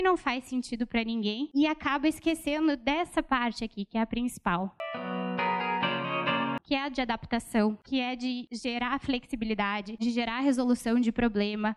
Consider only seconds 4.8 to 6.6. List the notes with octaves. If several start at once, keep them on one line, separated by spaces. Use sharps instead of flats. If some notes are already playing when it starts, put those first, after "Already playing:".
Already playing: D5 E5
F#3 B3
F#3 B3 G#4 A#4
G#4 A#4
C#3 F3 A#3 C#4 C5 D5
C#5 D#5
C#3 F3 A#3 C#4 C5 D5